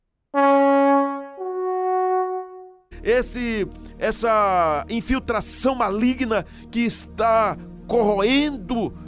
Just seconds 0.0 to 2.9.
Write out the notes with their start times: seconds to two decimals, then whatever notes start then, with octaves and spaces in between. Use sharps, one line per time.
0.35 C#4
1.39 F#4